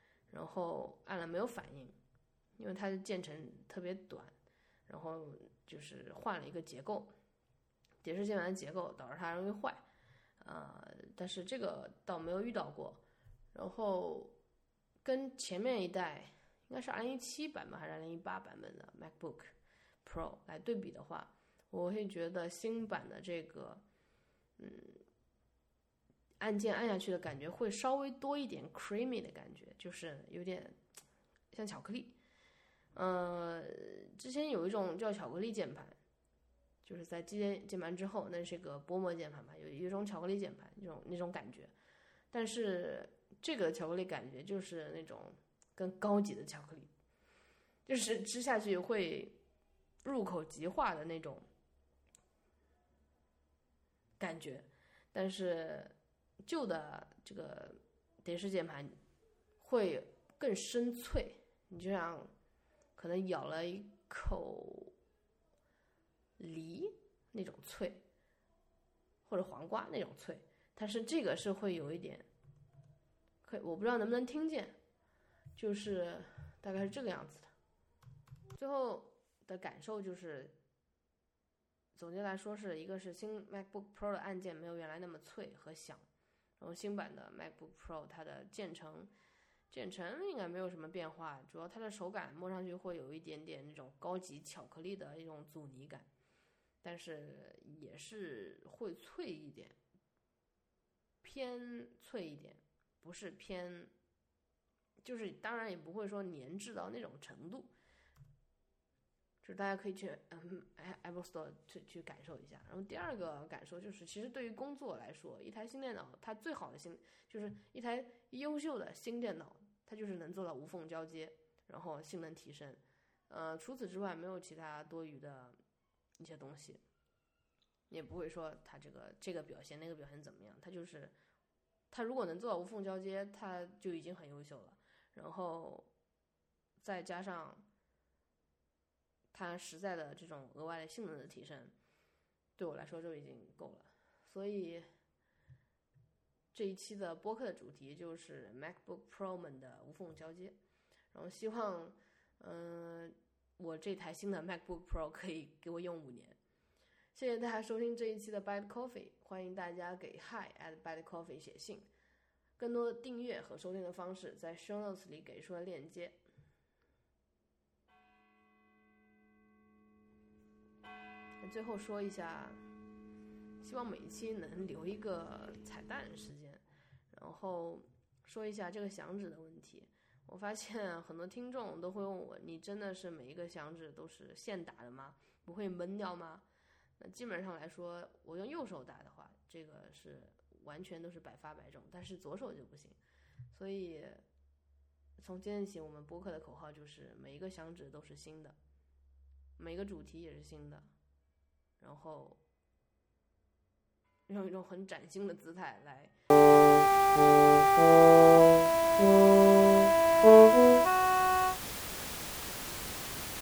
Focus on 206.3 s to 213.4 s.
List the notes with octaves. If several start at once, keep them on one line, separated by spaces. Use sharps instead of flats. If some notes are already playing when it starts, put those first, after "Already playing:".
Already playing: D3 G4
D3 G4
E3
E4
G3
A3
B3
F#4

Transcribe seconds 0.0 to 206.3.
然后按了没有反应，因为它的键程特别短，然后就是换了一个结构，叠式键盘的结构导致它容易坏，呃，但是这个倒没有遇到过。然后跟前面一代 应该是二零一七版本还是二零一八版本的 MacBook Pro 来对比的话，我会觉得新版的这个，嗯。按键按下去的感觉会稍微多一点 creamy 的感觉，就是有点 像巧克力。呃，之前有一种叫巧克力键盘，就是在机械键盘之后，那是个薄膜键盘嘛，有一种巧克力键盘那种那种感觉。但是这个巧克力感觉就是那种更高级的巧克力，就是吃下去会入口即化的那种感觉，但是。旧的这个电视键盘会更深脆，你就像可能咬了一口梨那种脆，或者黄瓜那种脆，但是这个是会有一点，可我不知道能不能听见，就是大概是这个样子的。最后的感受就是。总结来说，是一个是新 MacBook Pro 的按键没有原来那么脆和响。然后新版的 MacBook Pro 它的键程，键程应该没有什么变化，主要它的手感摸上去会有一点点那种高级巧克力的一种阻尼感，但是也是会脆一点，偏脆一点，不是偏，就是当然也不会说粘滞到那种程度。就是大家可以去嗯，Apple Store 去去感受一下。然后第二个感受就是，其实对于工作来说，一台新电脑它最好的新就是一台优秀的新电脑，它就是能做到无缝交接，然后性能提升。呃，除此之外没有其他多余的一些东西，也不会说它这个这个表现那个表现怎么样。它就是它如果能做到无缝交接，它就已经很优秀了。然后再加上。它实在的这种额外的性能的提升，对我来说就已经够了。所以 这一期的播客的主题就是 MacBook Pro 们的无缝交接。然后希望，嗯，我这台新的 MacBook Pro 可以给我用五年。谢谢大家收听这一期的 Bad Coffee，欢迎大家给 Hi at Bad Coffee 写信。更多的订阅和收听的方式在 Show Notes 里给出了链接。最后说一下，希望每一期能留一个彩蛋时间，然后说一下这个响指的问题。我发现很多听众都会问我：“你真的是每一个响指都是现打的吗？不会闷掉吗？”那基本上来说，我用右手打的话，这个是完全都是百发百中，但是左手就不行。所以从今天起，我们播客的口号就是每一个响指都是新的，每个主题也是新的。然后用一种很崭新的姿态来